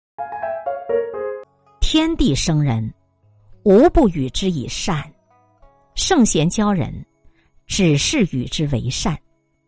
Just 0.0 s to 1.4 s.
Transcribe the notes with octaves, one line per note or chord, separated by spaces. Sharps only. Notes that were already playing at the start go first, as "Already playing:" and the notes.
F5 G#5
G#5
E5 G5
C#5 F5
A#4 C#5
G#4 C5